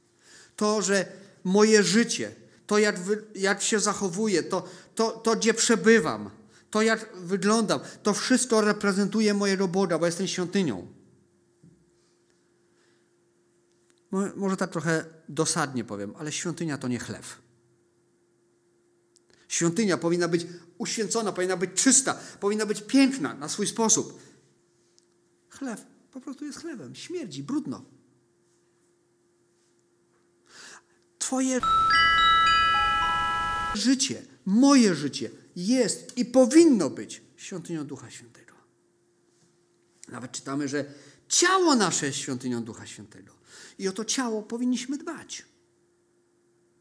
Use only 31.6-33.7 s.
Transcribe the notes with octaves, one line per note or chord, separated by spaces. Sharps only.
E6
G#6 B6 F#7
E6
G#6 D#7 F#7
G#5
B5